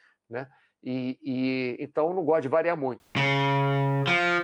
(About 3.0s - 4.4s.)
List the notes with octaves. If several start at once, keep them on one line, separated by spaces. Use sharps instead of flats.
C#3
F3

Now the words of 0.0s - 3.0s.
né? E, e então eu não gosto de variar muito.